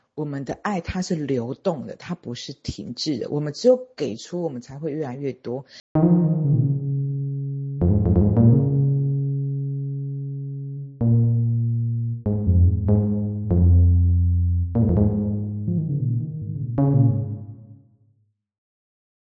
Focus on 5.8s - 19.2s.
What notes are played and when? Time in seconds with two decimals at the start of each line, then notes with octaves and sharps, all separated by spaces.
5.95 D#3
6.03 F3
6.24 D#3
6.44 C#3
6.53 A#2
6.61 C#3
7.82 F2
7.90 G#2
8.06 F2
8.16 F2
8.21 G#2
8.37 A#2
8.52 C#3
11.01 A#2
12.26 G#2
12.47 F2
12.67 G#2
12.89 G#2
13.51 F2
14.75 A#2
14.82 G#2
14.89 F2
14.97 G#2
15.68 F3
15.78 D#3
15.89 C#3
16.00 A#2
16.21 D#3
16.42 G#2
16.56 C#3
16.62 A#2
16.78 C#3
16.94 A#2
17.09 G#2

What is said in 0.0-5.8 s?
我们的爱它是流动的，它不是停滞的。我们只有给出，我们才会越来越多。